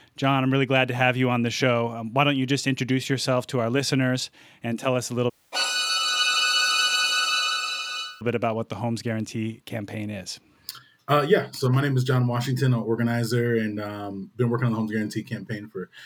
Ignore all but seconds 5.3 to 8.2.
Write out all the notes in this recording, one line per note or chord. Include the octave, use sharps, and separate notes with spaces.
D#6 E6 F#6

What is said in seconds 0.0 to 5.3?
John, I'm really glad to have you on the show. Um, why don't you just introduce yourself to our listeners and tell us a little